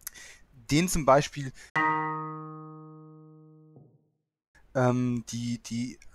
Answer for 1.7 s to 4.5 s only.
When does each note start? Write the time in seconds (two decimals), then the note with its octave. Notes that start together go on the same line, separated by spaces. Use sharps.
1.76 D#3 A#5 A#6 B6